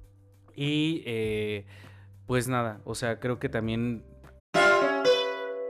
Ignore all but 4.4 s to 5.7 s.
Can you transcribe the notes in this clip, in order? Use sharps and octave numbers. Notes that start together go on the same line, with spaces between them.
G3 F4 E5
C#4
B4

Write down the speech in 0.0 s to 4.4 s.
Y eh, pues nada, o sea, creo que también